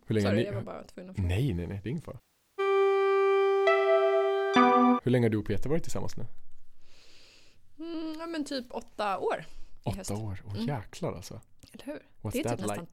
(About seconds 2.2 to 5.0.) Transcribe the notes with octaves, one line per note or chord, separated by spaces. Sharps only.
G4
E5
B3 D6